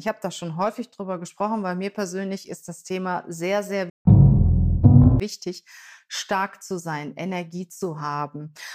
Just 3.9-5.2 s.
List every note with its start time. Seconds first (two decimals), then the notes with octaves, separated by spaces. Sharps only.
4.07 A1 G#2 C#3 F#3
4.32 E1
4.83 G2 A#2 C#3 B3
5.01 G#1 F2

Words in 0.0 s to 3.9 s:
Ich habe da schon häufig drüber gesprochen, weil mir persönlich ist das Thema sehr, sehr